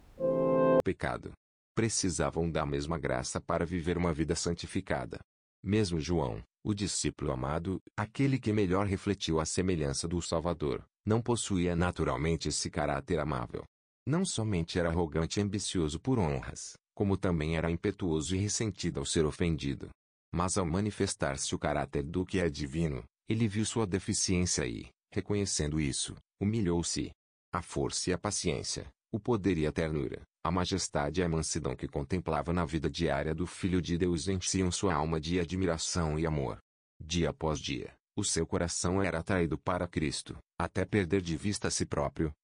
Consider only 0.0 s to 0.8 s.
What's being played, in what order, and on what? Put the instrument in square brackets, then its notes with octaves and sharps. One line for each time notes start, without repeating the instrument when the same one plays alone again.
[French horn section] D2 C3 E3 A3 C5